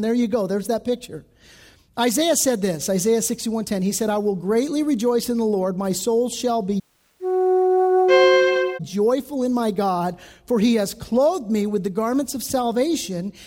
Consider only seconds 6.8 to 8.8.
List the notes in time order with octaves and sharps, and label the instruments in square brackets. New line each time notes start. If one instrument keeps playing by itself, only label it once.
[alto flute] F#4
[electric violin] C5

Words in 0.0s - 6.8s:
There you go. There's that picture. Isaiah said this, Isaiah 61:10. He said, "I will greatly rejoice in the Lord; my soul shall be